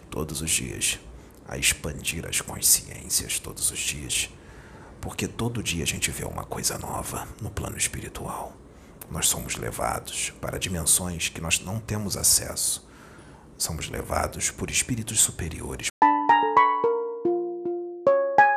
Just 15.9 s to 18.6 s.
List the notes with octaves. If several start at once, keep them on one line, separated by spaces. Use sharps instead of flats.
D4 A5 B5
G#5 A#5
A4
B5 C#6
A#4
F4
F4
C#5
G#5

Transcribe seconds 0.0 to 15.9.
todos os dias, a expandir as consciências todos os dias, porque todo dia a gente vê uma coisa nova no plano espiritual. Nós somos levados para dimensões que nós não temos acesso somos levados por espíritos superiores